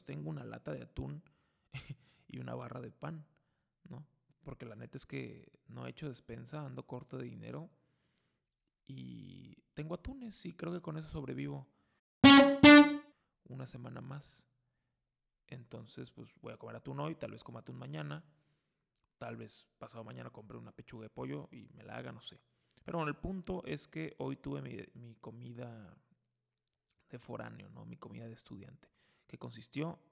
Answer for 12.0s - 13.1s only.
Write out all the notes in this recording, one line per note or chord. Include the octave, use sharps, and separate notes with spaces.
C#4
D4